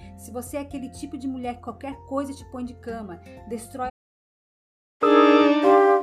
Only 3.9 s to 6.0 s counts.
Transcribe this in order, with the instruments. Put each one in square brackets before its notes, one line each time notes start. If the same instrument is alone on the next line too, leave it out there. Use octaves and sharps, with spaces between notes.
[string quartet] D4 D#4 [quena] G#4 [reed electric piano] A#4 D#6 E6
[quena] G4 [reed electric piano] D5 F5 C6